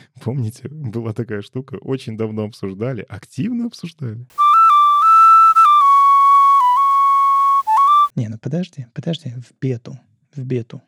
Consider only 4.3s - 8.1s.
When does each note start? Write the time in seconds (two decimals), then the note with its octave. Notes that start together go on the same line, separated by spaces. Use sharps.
4.38 D6
4.54 E6
4.70 D6
5.02 E6
5.55 E6
5.65 D6
5.81 C#6
6.61 B5
6.77 C#6
7.67 A5
7.77 C#6
7.88 D6